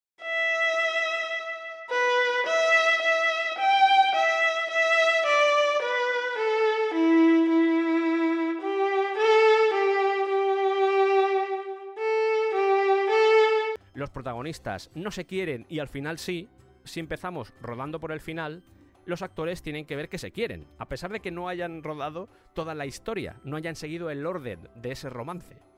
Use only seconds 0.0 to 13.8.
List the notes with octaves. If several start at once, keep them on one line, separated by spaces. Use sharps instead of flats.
E5
B4
E5
E5
G5
E5
E5
D5
B4
A4
E4
E4
G4
A4
G4
G4
A4
G4
A4